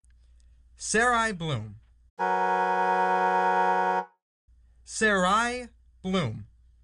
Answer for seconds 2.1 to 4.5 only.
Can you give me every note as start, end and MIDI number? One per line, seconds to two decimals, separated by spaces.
2.19 3.99 54
2.19 3.99 70
2.19 3.99 71
2.19 3.99 80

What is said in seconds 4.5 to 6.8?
Sarai Bloom.